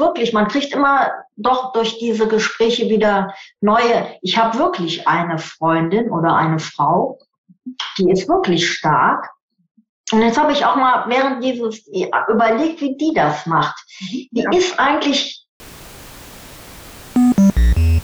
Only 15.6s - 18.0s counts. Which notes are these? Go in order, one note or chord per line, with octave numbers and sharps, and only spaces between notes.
B3
G3
A#1
E2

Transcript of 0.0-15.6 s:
wirklich, man kriegt immer doch durch diese Gespräche wieder neue. Ich habe wirklich eine Freundin oder eine Frau, die ist wirklich stark. Und jetzt habe ich auch mal während dieses überlegt, wie die das macht. Die ja. ist eigentlich